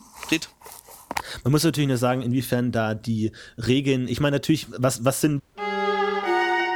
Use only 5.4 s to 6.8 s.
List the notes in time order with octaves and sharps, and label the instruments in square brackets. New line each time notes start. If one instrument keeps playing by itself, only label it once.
[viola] G3 [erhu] G#4
[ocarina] F4 [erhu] F#5 [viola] A#5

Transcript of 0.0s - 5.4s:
red. Man muss natürlich nur sagen, inwiefern da die Regeln, ich meine natürlich, was, was sind